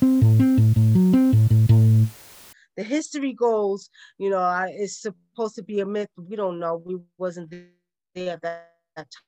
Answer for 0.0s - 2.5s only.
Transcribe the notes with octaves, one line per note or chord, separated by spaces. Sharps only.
C4
A2
C4
A2
A2
F#3
C4
A2
A2
A2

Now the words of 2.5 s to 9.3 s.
The history goes, you know, it's supposed to be a myth, but we don't know. We wasn't there at that,